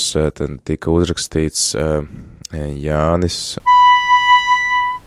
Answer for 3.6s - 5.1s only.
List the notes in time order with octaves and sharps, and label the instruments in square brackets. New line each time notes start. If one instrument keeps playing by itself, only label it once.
[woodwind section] B5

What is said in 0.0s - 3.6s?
uh, tad tika uzrakstīts uh, Jānis,